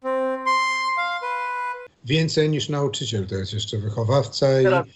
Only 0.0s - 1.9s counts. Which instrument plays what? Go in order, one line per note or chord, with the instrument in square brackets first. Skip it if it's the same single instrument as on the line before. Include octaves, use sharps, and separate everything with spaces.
[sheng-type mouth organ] C4
C6
F5
B4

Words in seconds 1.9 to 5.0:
więcej niż nauczyciel, to jest jeszcze wychowawca i